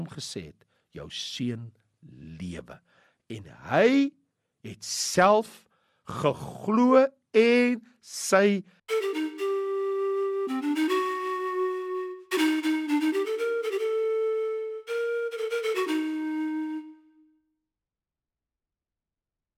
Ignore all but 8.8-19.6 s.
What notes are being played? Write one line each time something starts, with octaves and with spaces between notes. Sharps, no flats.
A4
G4
D#4
G4
C4
D4
D#4
F#4
F#4
D#4
D#4
D4
D#4
G4
A4
A#4
A4
G4
A4
A#4
A#4
A4
A#4
A4
F#4
D#4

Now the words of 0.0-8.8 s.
hom gesê het, jou seun lewe. En hy het self geglo en sy